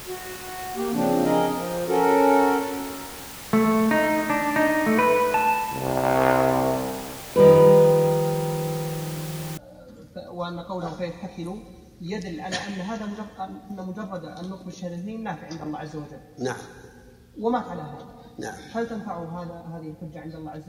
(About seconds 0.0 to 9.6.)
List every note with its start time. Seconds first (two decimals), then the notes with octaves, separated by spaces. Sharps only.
0.07 F#4
0.76 A#3 G4
0.93 C#3 F3 C4 D4
1.24 G#4 A#4 D#5
1.56 F3
1.88 C#4 F#4 A4 A#4
3.53 A3
3.91 D#4
4.30 D4
4.56 D#4
4.86 A3
4.99 B4
5.34 A5
5.72 C2
7.36 D#3 F3 G3 B4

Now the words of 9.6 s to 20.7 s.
وأن قوله فيتكلوا يدل على أن هذا مجرد أن مجرد النطق بالشهادتين نافع عند الله عز وجل. نعم. ومات على هذا؟ نعم. هل تنفعه هذا هذه الحجة عند الله عز